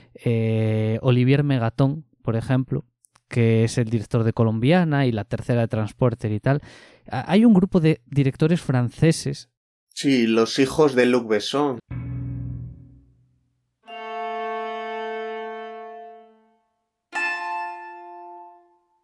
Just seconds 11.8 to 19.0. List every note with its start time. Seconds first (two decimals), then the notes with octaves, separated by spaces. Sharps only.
11.91 B1 E2 B2 C#4
13.88 A3 A4 F5
17.13 F4 A5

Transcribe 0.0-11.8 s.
eh, Olivier Megatón, por ejemplo, que es el director de Colombiana y la tercera de Transporter y tal. Hay un grupo de directores franceses. Sí, los hijos de Luc Besson.